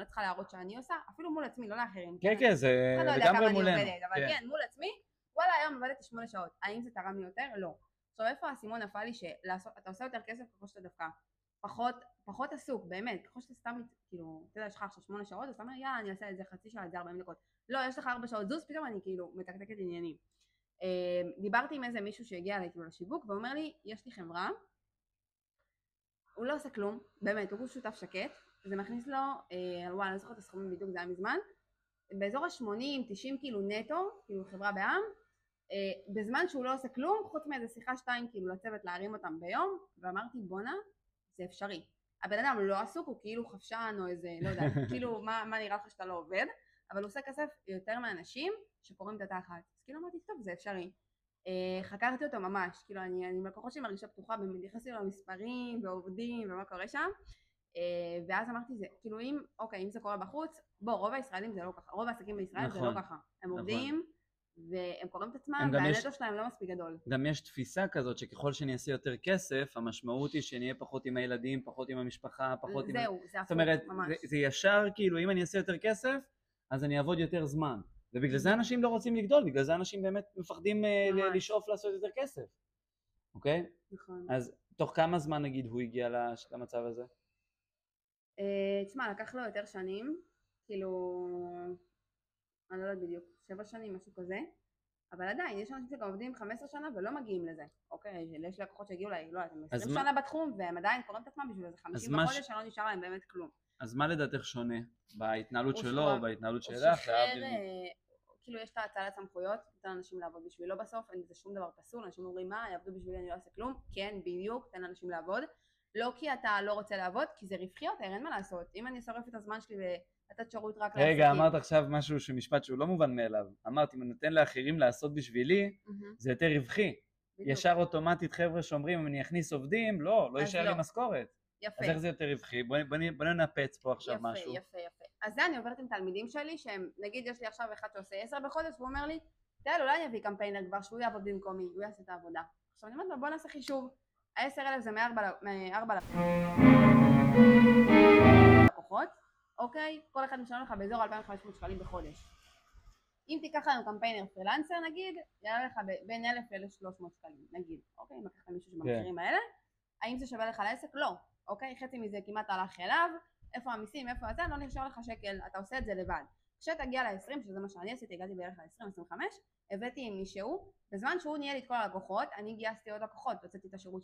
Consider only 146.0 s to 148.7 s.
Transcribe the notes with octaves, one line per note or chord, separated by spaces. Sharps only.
F3
F2 A#2 D3 G#3 C4 D4
C#3
A3 A#3 B4
G#3 D#4 G#4 A4
E2 A2 G4 E5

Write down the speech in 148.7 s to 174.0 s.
לקוחות, אוקיי? כל אחד משלם לך באזור 2,500 שקלים בחודש. אם תיקח לנו קמפיינר פרילנסר נגיד, יעלה לך בין 1,000 ל-1,300 שקלים, נגיד, אוקיי? אם לקחת מישהו שבמחירים כן. האלה, האם זה שווה לך לעסק? לא, אוקיי? חצי מזה כמעט הלך אליו, איפה המיסים, איפה זה, לא נשאר לך שקל, אתה עושה את זה לבד. כשתגיע ל-20, שזה מה שאני עשיתי, הגעתי בערך ל-20-25, הבאתי עם מישהו, בזמן שהוא ניהל את כל הלקוחות, אני גייסתי עוד לקוחות, הוצאתי את השירות